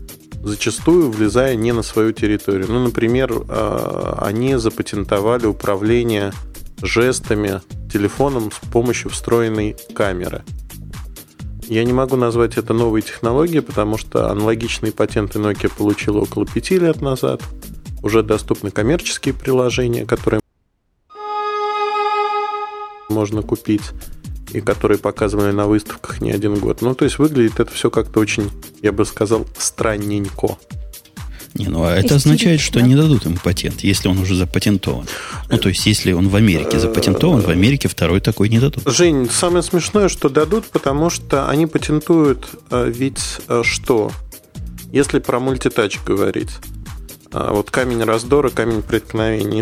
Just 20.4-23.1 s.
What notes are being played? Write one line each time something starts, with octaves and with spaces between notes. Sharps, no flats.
G#4 D#6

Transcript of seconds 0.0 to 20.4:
зачастую влезая не на свою территорию. Ну, например, а, они запатентовали управление жестами телефоном с помощью встроенной камеры. Я не могу назвать это новой технологией, потому что аналогичные патенты Nokia получила около пяти лет назад. Уже доступны коммерческие приложения, которые